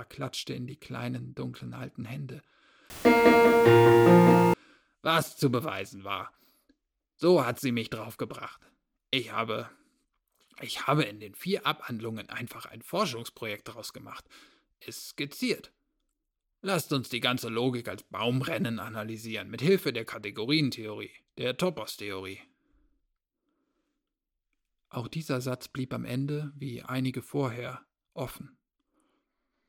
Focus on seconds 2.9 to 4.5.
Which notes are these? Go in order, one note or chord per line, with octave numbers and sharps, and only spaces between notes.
A#3
A#3
A#3
A#2
A#2
F3
A#3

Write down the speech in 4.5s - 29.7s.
Was zu beweisen war. So hat sie mich draufgebracht. Ich habe ich habe in den vier Abhandlungen einfach ein Forschungsprojekt daraus gemacht, es skizziert. Lasst uns die ganze Logik als Baumrennen analysieren, mit Hilfe der Kategorientheorie, der Topos-Theorie. Auch dieser Satz blieb am Ende, wie einige vorher, offen.